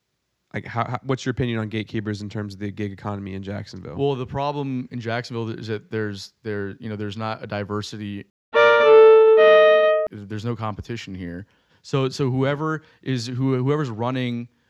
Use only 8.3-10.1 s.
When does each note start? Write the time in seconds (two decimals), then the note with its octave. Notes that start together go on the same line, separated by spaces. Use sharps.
8.54 A#4 D5
8.84 A4
9.38 D#5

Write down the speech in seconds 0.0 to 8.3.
Like, how, how, what's your opinion on gatekeepers in terms of the gig economy in Jacksonville? Well, the problem in Jacksonville is that there's there you know there's not a diversity.